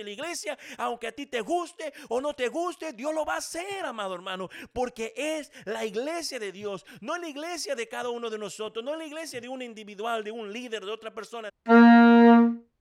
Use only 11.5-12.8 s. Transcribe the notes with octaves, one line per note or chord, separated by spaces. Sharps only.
A#3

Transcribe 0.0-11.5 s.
la iglesia. Aunque a ti te guste o no te guste, Dios lo va a hacer, amado hermano. Porque es la iglesia de Dios. No la iglesia de cada uno de nosotros. No la iglesia de un individual, de un líder, de otra persona.